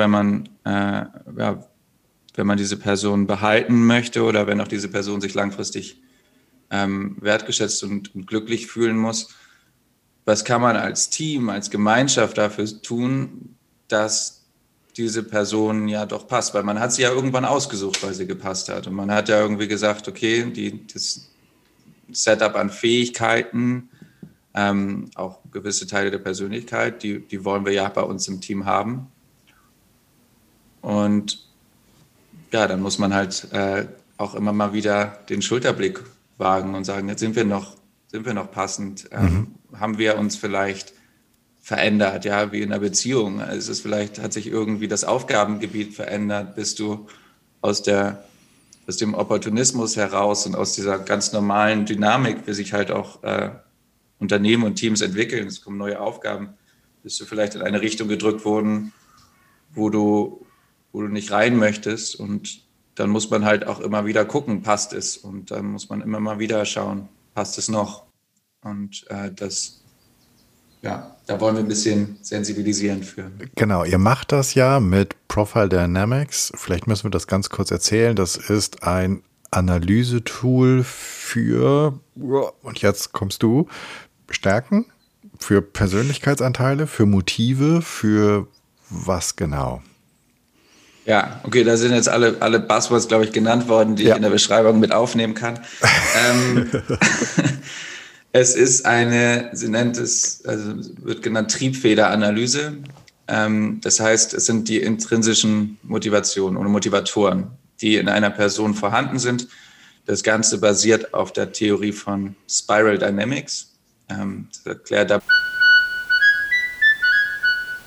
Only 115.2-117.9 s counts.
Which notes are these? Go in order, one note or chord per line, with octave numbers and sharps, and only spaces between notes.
F#6
F#6
F#6
G#6
B6
A6
F#6
G#6
F#6